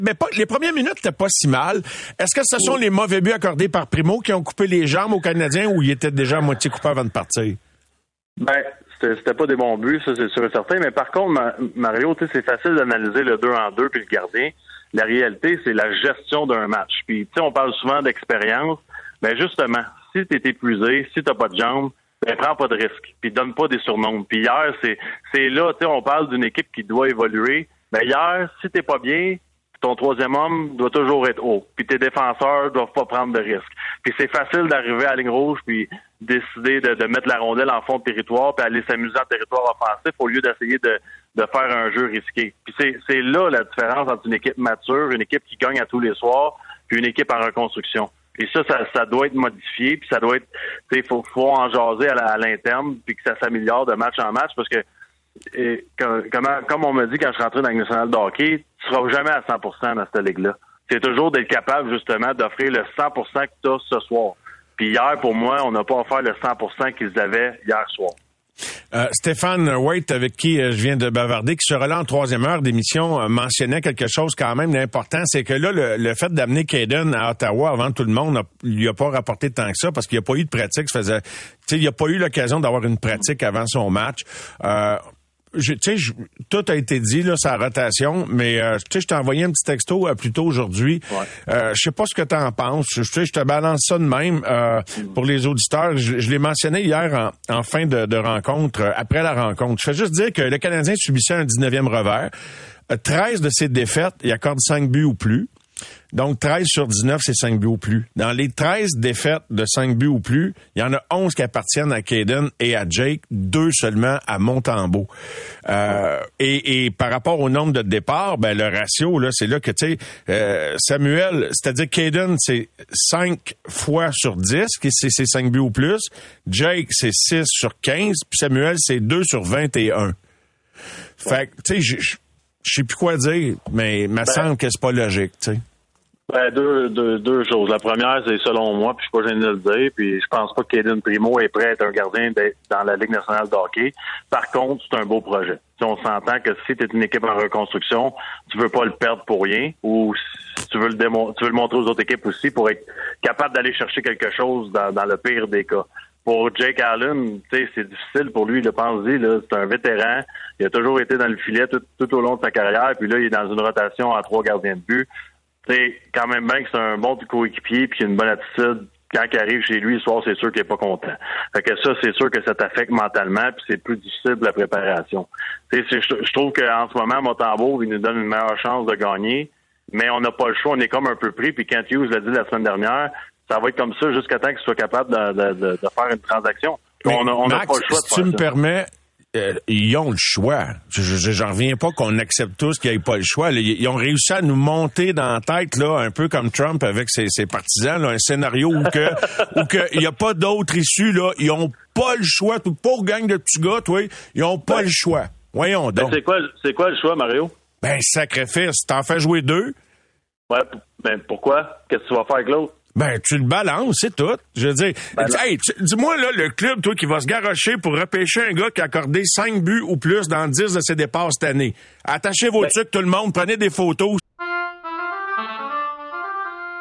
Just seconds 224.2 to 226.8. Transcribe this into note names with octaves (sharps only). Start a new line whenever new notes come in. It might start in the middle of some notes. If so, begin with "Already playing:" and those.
F4
E4
F4
G4
G4
A3
A3
C#4
D4
D4
F4
G4
G4
F4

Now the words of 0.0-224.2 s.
Mais pas, les premières minutes n'étaient pas si mal. Est-ce que ce sont les mauvais buts accordés par Primo qui ont coupé les jambes aux Canadiens ou il était déjà à moitié coupé avant de partir? Ben, c'était pas des bons buts, ça c'est sûr et certain. Mais par contre, Mario, c'est facile d'analyser le 2 en 2 puis le gardien. La réalité, c'est la gestion d'un match. Puis, tu sais, on parle souvent d'expérience. Mais justement, si tu es épuisé, si tu pas de jambes, ben, prends pas de risque. Puis, donne pas des surnoms. Puis, hier, c'est, c'est là, tu sais, on parle d'une équipe qui doit évoluer. Mais ben, hier, si t'es pas bien, ton troisième homme doit toujours être haut. Puis tes défenseurs doivent pas prendre de risques. Puis c'est facile d'arriver à la ligne rouge puis décider de, mettre la rondelle en fond de territoire puis aller s'amuser en territoire offensif au lieu d'essayer de, de faire un jeu risqué. Puis c'est là la différence entre une équipe mature, une équipe qui gagne à tous les soirs, puis une équipe en reconstruction. Et ça, ça, doit être modifié, puis ça doit être, il faut, faut en jaser à l'interne, puis que ça s'améliore de match en match, parce que comme, comme on m'a dit quand je suis rentré dans le national de hockey, tu seras jamais à 100% dans cette ligue-là. C'est toujours d'être capable, justement, d'offrir le 100% que tu as ce soir. Puis hier, pour moi, on n'a pas offert le 100% qu'ils avaient hier soir. Euh, Stéphane White, avec qui euh, je viens de bavarder, qui sera là en troisième heure d'émission, euh, mentionnait quelque chose quand même d'important, c'est que là, le, fait d'amener Caden à Ottawa avant tout le monde, il lui a pas rapporté tant que ça parce qu'il n'y a pas eu de pratique. Ça faisait, il n'y a pas eu l'occasion d'avoir une pratique avant son match tu sais, tout a été dit là, sa rotation, mais euh, tu sais, je t'ai envoyé un petit texto euh, plus tôt aujourd'hui. Euh, je sais pas ce que tu en penses. Je, je te balance ça de même euh, pour les auditeurs. Je, l'ai mentionné hier en, fin de, de, rencontre, après la rencontre. Je fais juste dire que le Canadien subissait un 19e revers. 13 de ses défaites, il accorde 5 buts ou plus. Donc, 13 sur 19, c'est 5 buts ou plus. Dans les 13 défaites de 5 buts ou plus, il y en a 11 qui appartiennent à Caden et à Jake, deux seulement à Montembeau. Euh, et, par rapport au nombre de départs, ben, le ratio, là, c'est là que, tu sais, euh, Samuel, c'est-à-dire Caden, c'est 5 fois sur 10, c'est 5 buts ou plus. Jake, c'est 6 sur 15. Puis Samuel, c'est 2 sur 21. Fait que, tu sais, je sais plus quoi dire, mais il me ben semble que c'est pas logique, tu sais. Ben, deux, deux, deux choses. La première, c'est selon moi, puis je suis pas gêné de le dire, puis je pense pas qu'Aiden Primo est prêt à être un gardien dans la Ligue nationale de hockey. Par contre, c'est un beau projet. Si on s'entend que si tu es une équipe en reconstruction, tu veux pas le perdre pour rien, ou si tu veux le démo tu veux le montrer aux autres équipes aussi pour être capable d'aller chercher quelque chose dans, dans le pire des cas pour Jake Allen, c'est difficile pour lui, le pense-y, c'est un vétéran. Il a toujours été dans le filet tout, tout, au long de sa carrière, puis là, il est dans une rotation à trois gardiens de but sais, quand même bien que c'est un bon coéquipier puis une bonne attitude. Quand il arrive chez lui le soir, c'est sûr qu'il est pas content. Fait que ça, c'est sûr que ça t'affecte mentalement, puis c'est plus difficile la préparation. Je, je trouve qu'en ce moment, Montembeau, il nous donne une meilleure chance de gagner, mais on n'a pas le choix, on est comme un peu pris, puis quand Hughes l'a dit la semaine dernière, ça va être comme ça jusqu'à temps qu'il soit capable de, de, de, faire une transaction. On n'a pas le choix de si faire tu me permets, euh, ils ont le choix. Je- je- J'en reviens pas qu'on accepte tous qu'il n'y ait pas le choix. Ils, ont réussi à nous monter dans la tête, là, un peu comme Trump avec ses, ses partisans, là, un scénario où que où que il n'y a pas d'autre issue. Là. Ils ont pas le choix. Tout pour gang de petits gars, toi, ils ont pas le choix. Voyons donc. c'est quoi, le- c'est quoi le choix, Mario? Ben, sacrifice. T'en fais jouer deux. Ouais, ben pourquoi? Qu'est-ce que tu vas faire avec l'autre? Ben, tu le balances, c'est tout. Je veux dire, Ben hey, tu- dis-moi, là, le club, toi, qui va se garrocher pour repêcher un gars qui a accordé 5 buts ou plus dans 10 de ses départs cette année. Attachez vos Ben- trucs, tout le monde, prenez des photos.